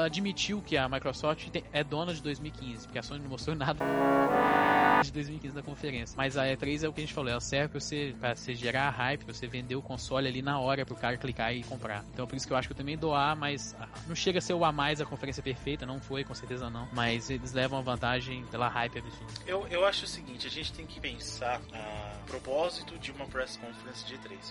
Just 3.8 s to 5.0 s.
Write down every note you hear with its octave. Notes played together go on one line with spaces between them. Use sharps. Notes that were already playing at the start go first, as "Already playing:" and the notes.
Already playing: C#2 C#3 E3
C#4
A1 G2 D3 B3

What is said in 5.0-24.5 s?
de 2015 na conferência. Mas a E3 é o que a gente falou, ela serve para você, pra você gerar hype, pra você vender o console ali na hora pro cara clicar e comprar. Então por isso que eu acho que eu também dou A, mas não chega a ser o A mais a conferência perfeita, não foi, com certeza não. Mas eles levam a vantagem pela hype absurda. Eu, eu acho o seguinte, a gente tem que pensar a propósito de uma press conference de E3.